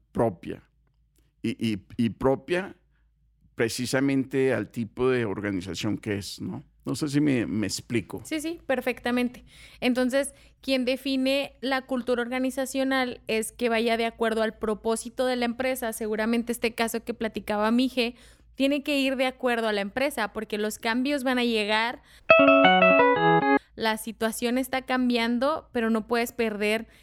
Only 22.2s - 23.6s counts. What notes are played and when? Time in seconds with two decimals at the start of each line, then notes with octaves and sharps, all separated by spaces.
22.30 E5
22.39 C#4
22.48 E5
22.64 F#3 F#5
22.82 E5
22.90 C#4
22.99 B4
23.16 E3 G#4
23.42 C#4 G#4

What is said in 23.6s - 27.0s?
la situación está cambiando, pero no puedes perder